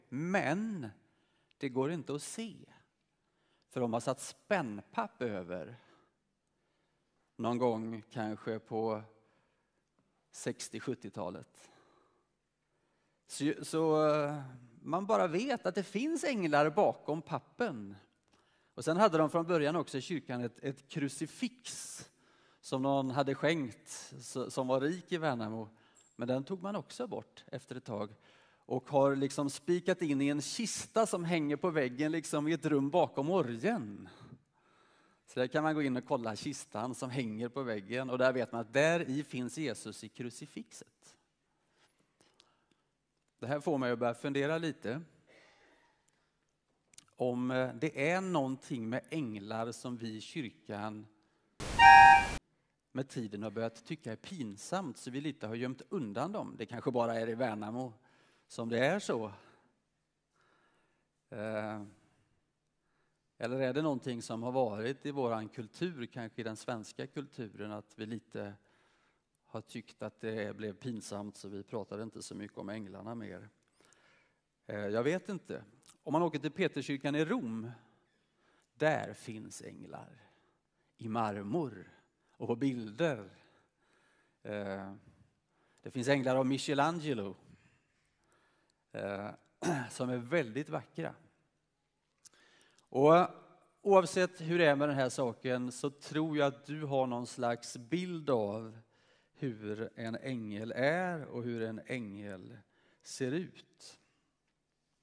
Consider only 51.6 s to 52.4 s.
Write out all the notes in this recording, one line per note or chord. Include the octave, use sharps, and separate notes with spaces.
G5 G#5 A#5